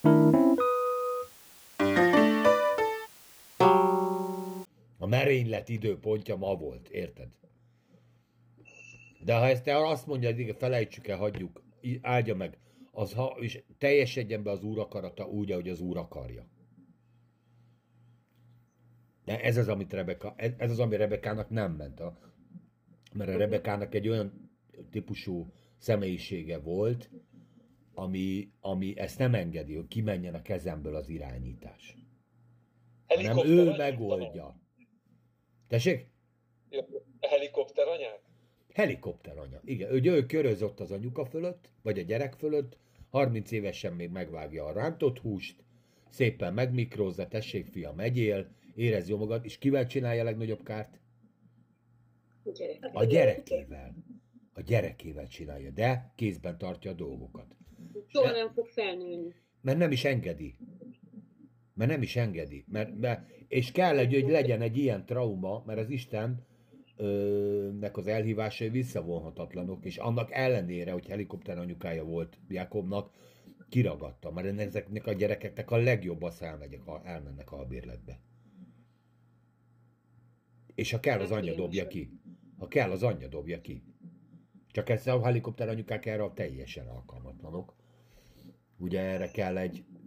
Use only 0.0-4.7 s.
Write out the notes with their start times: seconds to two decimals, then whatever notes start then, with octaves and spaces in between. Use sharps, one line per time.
0.04 D#3 A3 D4 E4 A#4
0.33 C4 C#4 E4
0.58 B4 D#6
1.80 G2
1.96 F3 A#6
2.13 A3 D4
2.45 B4 D5
2.78 A4
3.60 F#3 G3